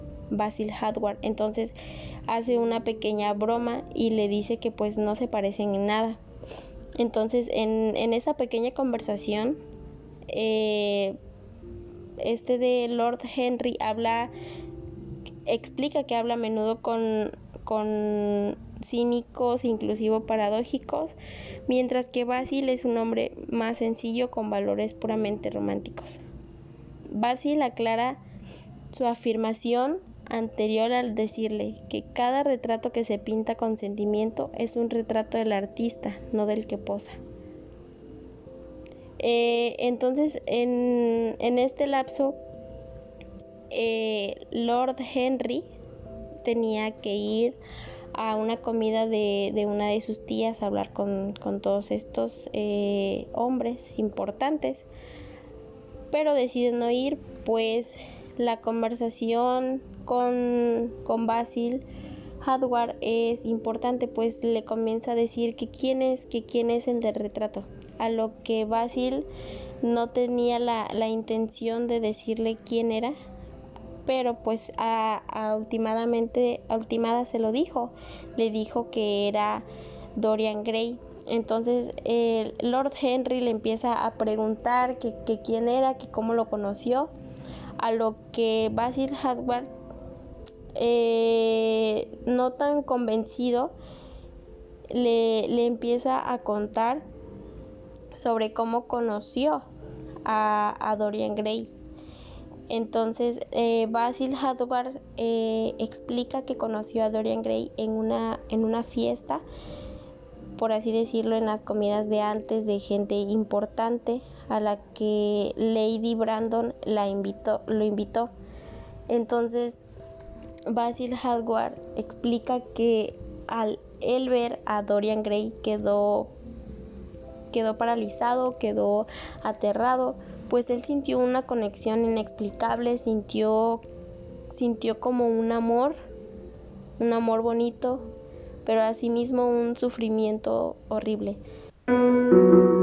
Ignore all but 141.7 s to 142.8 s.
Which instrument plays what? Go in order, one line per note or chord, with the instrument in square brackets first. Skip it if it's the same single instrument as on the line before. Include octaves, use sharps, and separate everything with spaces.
[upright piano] B3
B3
F#3
F#3